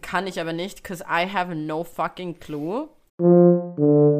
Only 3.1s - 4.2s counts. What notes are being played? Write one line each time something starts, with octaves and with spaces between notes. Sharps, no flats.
F3
D3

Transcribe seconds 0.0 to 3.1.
kann ich aber nicht, because I have no fucking clue.